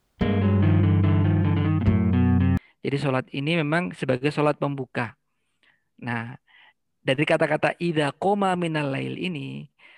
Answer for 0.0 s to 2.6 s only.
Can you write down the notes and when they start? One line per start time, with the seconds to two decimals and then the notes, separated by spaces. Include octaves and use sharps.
0.21 G2 G#3 A#3
0.41 F#3 G#3
0.62 D#3 F3
0.83 D3 E3
1.04 D3 E3
1.24 D#3 F3
1.44 D3 E3
1.57 D3
1.65 D#3
1.81 A#2
1.86 F#2 A2
2.13 B2
2.40 C3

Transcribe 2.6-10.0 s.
Jadi sholat ini memang sebagai sholat pembuka. Nah, dari kata-kata ida koma minal lail ini,